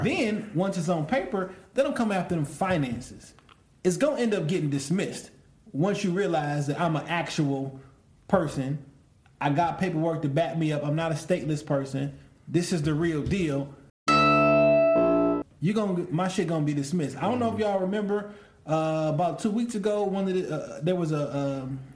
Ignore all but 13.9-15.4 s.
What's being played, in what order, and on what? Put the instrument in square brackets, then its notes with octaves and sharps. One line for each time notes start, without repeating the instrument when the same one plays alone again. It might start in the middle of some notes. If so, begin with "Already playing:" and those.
[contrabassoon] D2 [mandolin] E5
[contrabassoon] A#1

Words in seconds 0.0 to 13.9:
then once it's on paper, they don't come after them finances. It's going to end up getting dismissed once you realize that I'm an actual person I got paperwork to back me up. I'm not a stateless person. This is the real deal.